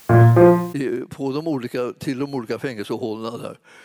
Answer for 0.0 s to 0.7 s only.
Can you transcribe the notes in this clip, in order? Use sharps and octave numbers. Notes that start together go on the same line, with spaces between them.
A#2
F3